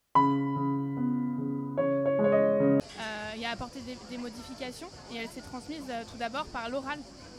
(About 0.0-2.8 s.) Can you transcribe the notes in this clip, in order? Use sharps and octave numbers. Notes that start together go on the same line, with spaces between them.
C#3 B5
C#3
B3
C#3
C#3 C#5
C#5
G#3
C#5
D#5
C#3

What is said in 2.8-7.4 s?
il a apporté des, des modifications, et elle s'est transmise euh, tout d'abord par l'oral.